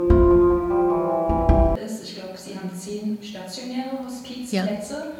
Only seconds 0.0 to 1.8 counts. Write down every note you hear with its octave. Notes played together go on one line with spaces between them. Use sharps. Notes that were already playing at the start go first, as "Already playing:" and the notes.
Already playing: F3
E4 F4
F3
F3
G3
E3
E3
E3 E4
G3 E4